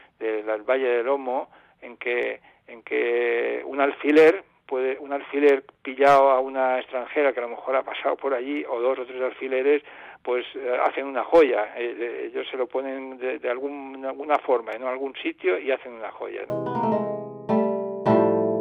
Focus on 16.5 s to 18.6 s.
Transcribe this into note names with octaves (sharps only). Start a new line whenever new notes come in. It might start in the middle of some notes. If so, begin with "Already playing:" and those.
Already playing: C3 E3 G#3
B3
A#3
A3
G#3
G3 A3
A2 F3 G3 A3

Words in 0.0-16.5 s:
del Valle del Lomo, en que, en que un alfiler puede un alfiler pillado a una extranjera que a lo mejor ha pasado por allí o dos o tres alfileres pues eh, hacen una joya. Eh, ellos se lo ponen de, alguna forma en algún sitio y hacen una joya